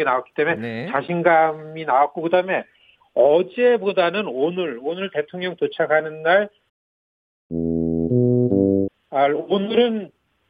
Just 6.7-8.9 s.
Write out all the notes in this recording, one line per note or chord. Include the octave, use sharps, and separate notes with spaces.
E2
B2
G2